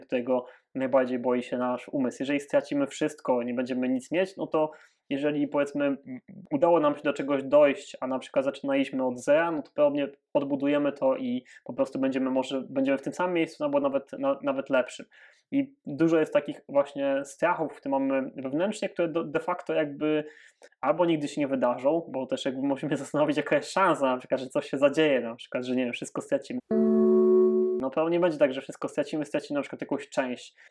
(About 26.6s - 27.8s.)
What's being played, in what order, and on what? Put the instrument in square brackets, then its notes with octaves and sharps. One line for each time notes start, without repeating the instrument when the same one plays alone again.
[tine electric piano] A3 [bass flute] F#4